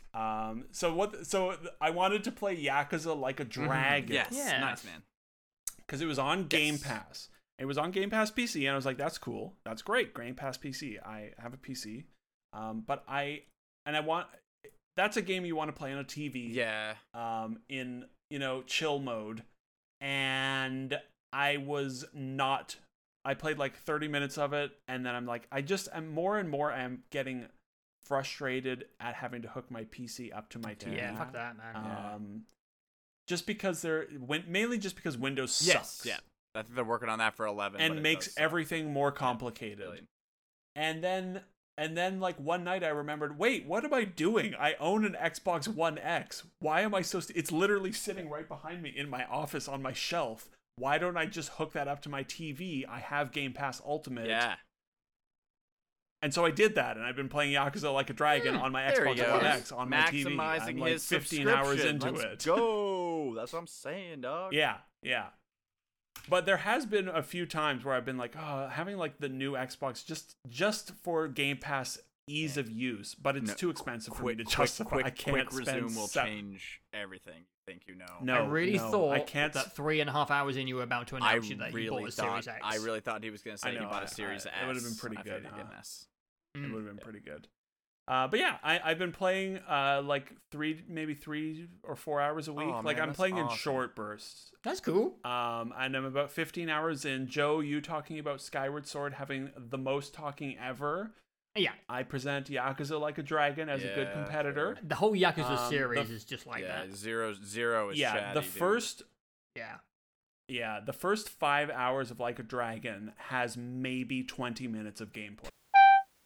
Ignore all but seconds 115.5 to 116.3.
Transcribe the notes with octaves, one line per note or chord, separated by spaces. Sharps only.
G5